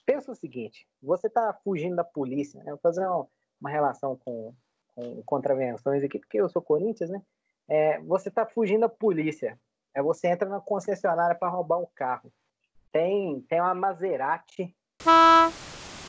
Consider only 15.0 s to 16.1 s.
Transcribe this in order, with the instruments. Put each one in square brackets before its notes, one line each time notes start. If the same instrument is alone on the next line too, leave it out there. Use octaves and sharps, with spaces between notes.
[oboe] E4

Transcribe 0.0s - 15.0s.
pensa o seguinte: você tá fugindo da polícia, né? Vou fazer uma, uma relação com, com contravenções aqui, porque eu sou Corinthians, né? É, você tá fugindo da polícia. É, você entra na concessionária para roubar um carro. Tem, tem uma Maserati,